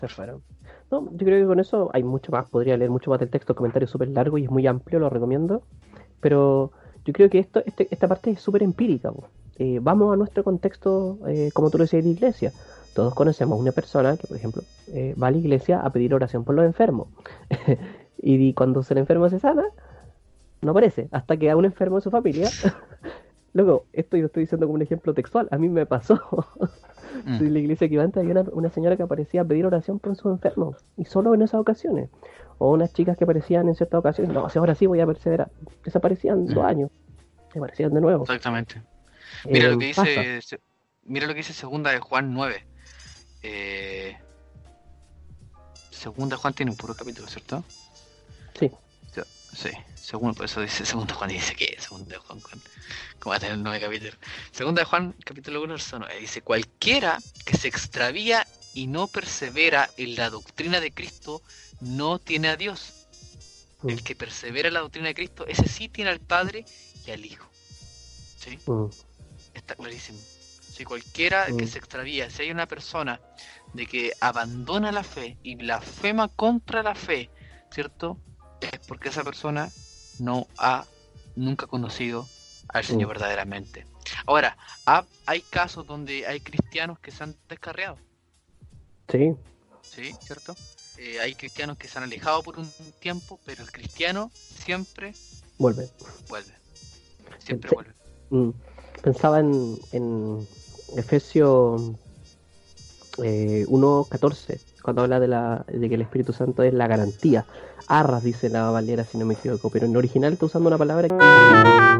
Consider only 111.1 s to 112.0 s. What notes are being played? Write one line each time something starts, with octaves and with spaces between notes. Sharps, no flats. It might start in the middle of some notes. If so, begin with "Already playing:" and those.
Already playing: F#3
D3 B4
A#2
A2 A4
A#2 A#4
G4